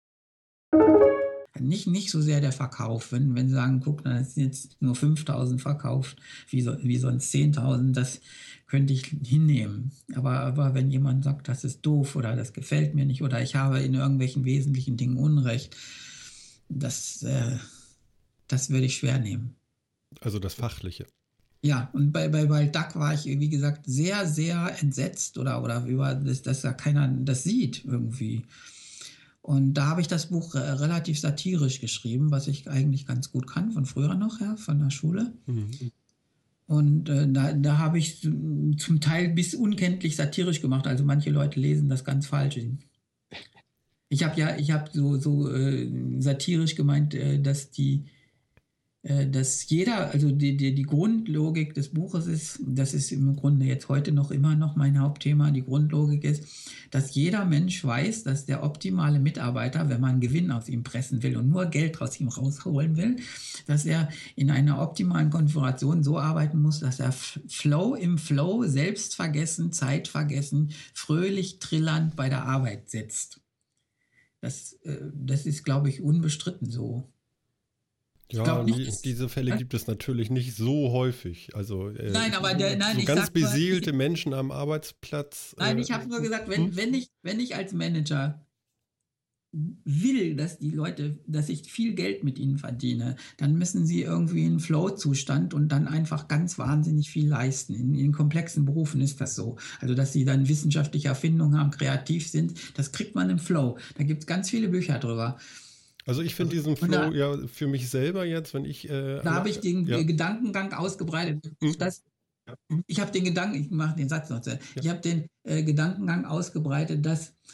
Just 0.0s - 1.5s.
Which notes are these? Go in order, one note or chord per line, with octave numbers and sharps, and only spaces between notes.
D#4
A4
D#4
G#4
C#5